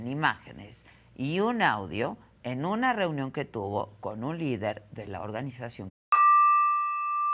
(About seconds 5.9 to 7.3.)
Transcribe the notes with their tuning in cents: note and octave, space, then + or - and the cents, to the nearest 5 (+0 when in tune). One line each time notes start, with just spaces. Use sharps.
D6 +10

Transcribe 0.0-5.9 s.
en imágenes y un audio en una reunión que tuvo con un líder de la organización